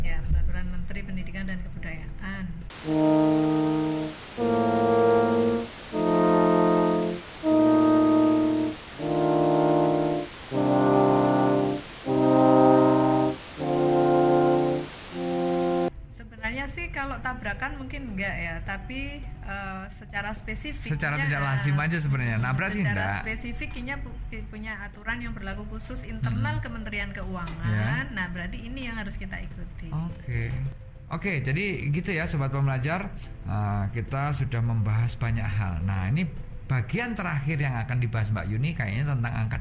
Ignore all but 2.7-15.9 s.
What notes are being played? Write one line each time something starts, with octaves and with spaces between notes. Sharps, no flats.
D#3 A3 D#4
A2 F3 A#3
F3 A3 D#4
A#2 A3 D#4
D#3 A3 D4 F4
C3 D#3 G3 D4 F4
C3 G3 C4 D#4
D3 F3 C4 F4
F3 C4 F4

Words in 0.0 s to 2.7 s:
Ya, peraturan menteri pendidikan dan kebudayaan.